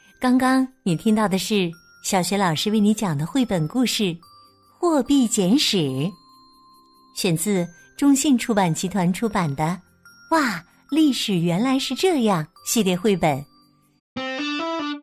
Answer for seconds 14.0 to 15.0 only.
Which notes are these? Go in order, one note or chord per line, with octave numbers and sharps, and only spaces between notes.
C4
D4
E4
D4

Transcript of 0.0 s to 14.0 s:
刚刚你听到的是小学老师为你讲的绘本故事《货币简史》，选自中信出版集团出版的《哇，历史原来是这样》系列绘本。